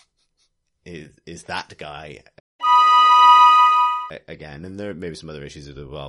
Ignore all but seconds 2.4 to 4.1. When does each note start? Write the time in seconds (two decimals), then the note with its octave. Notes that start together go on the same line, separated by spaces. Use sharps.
2.64 B5 D#6